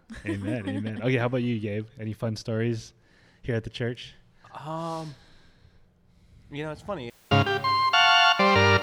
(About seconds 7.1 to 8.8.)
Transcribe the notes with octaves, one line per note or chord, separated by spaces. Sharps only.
G#2 C#3 F5
G4
C6
F5 F#5 A5 C#6 F6
G3 C5 D5
G2 A#4 D5 F6